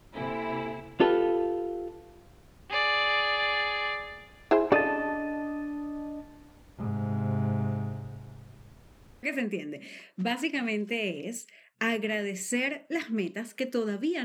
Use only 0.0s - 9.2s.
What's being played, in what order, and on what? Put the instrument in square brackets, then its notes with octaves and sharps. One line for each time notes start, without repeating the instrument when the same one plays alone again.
[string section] C3 E4 [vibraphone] A#3 A4 G#5
[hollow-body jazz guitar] F4 G4 A4 B4
[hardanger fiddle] G#4 D5
[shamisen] E4 G#4 C5
[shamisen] C#3 A4 D5 [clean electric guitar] D4 D#5 A5
[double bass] G#2 C3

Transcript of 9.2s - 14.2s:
que se entiende. Básicamente es agradecer las metas que todavía